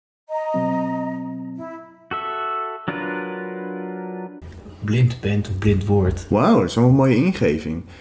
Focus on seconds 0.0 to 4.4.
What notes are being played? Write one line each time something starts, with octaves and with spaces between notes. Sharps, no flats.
D#5 A#5
B2 F#3 C4
E4
F#4 A4 E5
F#3 D4 F4 A#4 B4